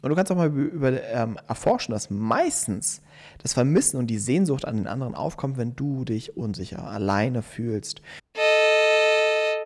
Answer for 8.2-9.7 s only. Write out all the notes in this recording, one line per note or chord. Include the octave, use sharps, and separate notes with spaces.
A4 D#5